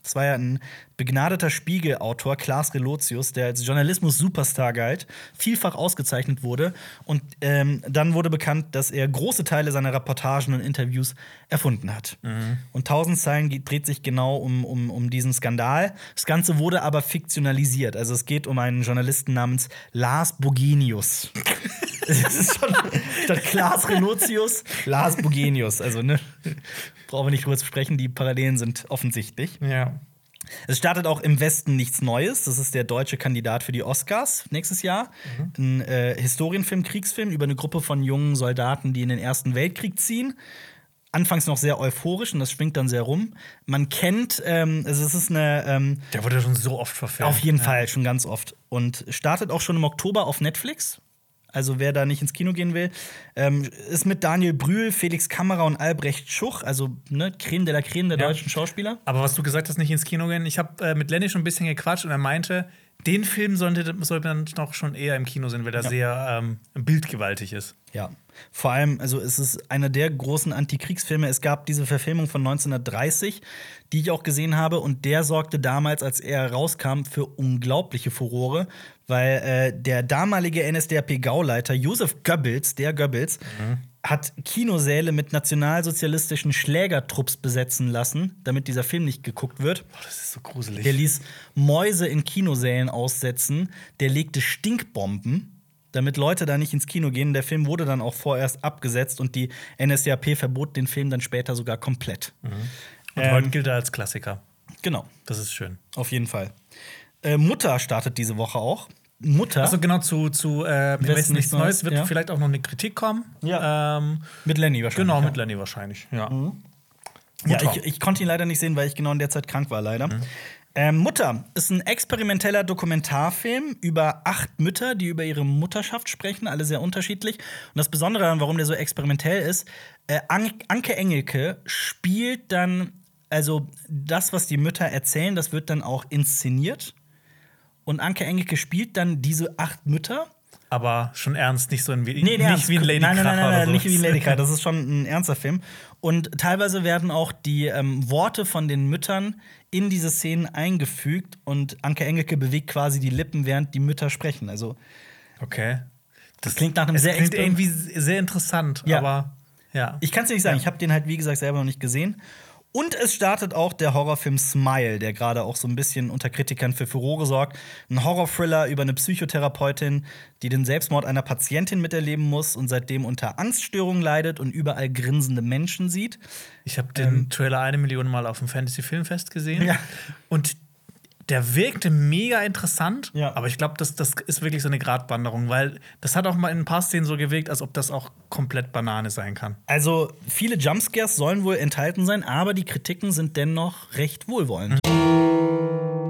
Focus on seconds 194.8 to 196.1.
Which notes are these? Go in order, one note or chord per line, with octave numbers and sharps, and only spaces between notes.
D#3 E3